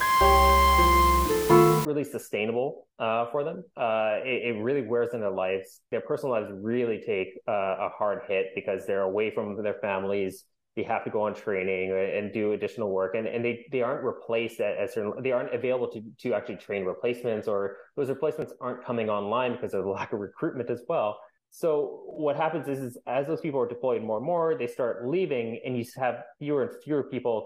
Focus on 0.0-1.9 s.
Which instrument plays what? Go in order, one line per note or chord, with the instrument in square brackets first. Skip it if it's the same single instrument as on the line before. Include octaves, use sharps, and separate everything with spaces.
[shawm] C6 [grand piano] G#6
[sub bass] C2 [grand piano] G4 C#5
[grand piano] F3
[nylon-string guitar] D#4 A4
[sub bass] D#3 [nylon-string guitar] A3 B3 F4 [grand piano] B5 C#6 E6